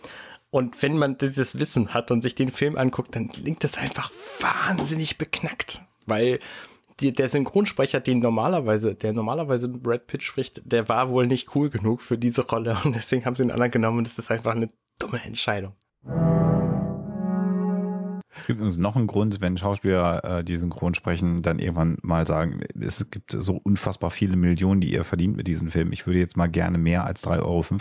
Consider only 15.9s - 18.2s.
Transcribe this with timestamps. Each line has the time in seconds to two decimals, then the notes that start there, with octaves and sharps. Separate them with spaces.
16.05 C#2 G#2 B2 D3 E3 G3
17.01 F#3 G#3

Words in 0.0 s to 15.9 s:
Und wenn man dieses Wissen hat und sich den Film anguckt, dann klingt das einfach wahnsinnig beknackt. Weil die, der Synchronsprecher, den normalerweise, der normalerweise Brad Pitt spricht, der war wohl nicht cool genug für diese Rolle und deswegen haben sie einen anderen genommen und das ist einfach eine dumme Entscheidung.